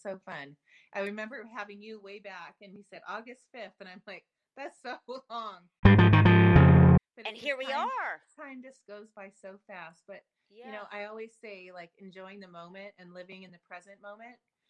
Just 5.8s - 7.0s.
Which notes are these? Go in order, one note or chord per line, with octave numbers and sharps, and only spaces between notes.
G#2 G3
F3
D#3
F3
F2 C#3